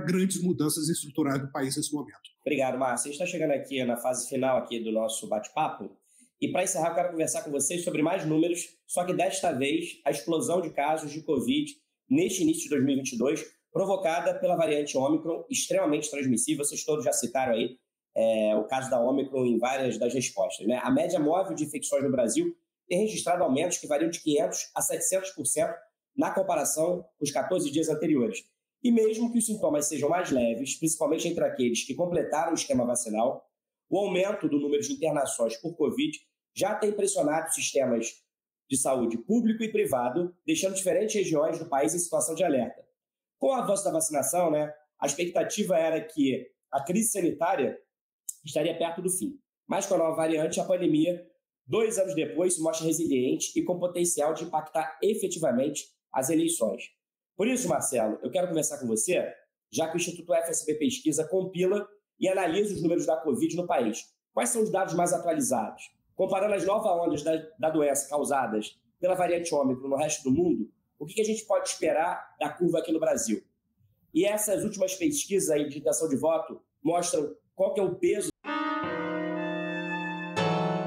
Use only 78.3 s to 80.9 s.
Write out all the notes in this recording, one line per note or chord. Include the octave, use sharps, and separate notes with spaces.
D4 D#4
F3 D#4 B4
A5
E3 F#3 A4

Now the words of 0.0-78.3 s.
grandes mudanças estruturais do país nesse momento. Obrigado, Márcio. A gente está chegando aqui na fase final aqui do nosso bate-papo. E para encerrar, eu quero conversar com vocês sobre mais números, só que desta vez a explosão de casos de Covid neste início de 2022, provocada pela variante Ômicron, extremamente transmissível. Vocês todos já citaram aí é, o caso da Ômicron em várias das respostas. Né? A média móvel de infecções no Brasil tem registrado aumentos que variam de 500% a 700% na comparação com os 14 dias anteriores. E mesmo que os sintomas sejam mais leves, principalmente entre aqueles que completaram o esquema vacinal, o aumento do número de internações por Covid já tem pressionado sistemas de saúde público e privado, deixando diferentes regiões do país em situação de alerta. Com o avanço da vacinação, né, a expectativa era que a crise sanitária estaria perto do fim. Mas com a nova variante, a pandemia, dois anos depois, se mostra resiliente e com potencial de impactar efetivamente as eleições. Por isso, Marcelo, eu quero conversar com você, já que o Instituto FSB Pesquisa compila e analisa os números da Covid no país. Quais são os dados mais atualizados? Comparando as novas ondas da, da doença causadas pela variante Ômicron no resto do mundo, o que, a gente pode esperar da curva aqui no Brasil? E essas últimas pesquisas aí de intenção de voto mostram qual que é o peso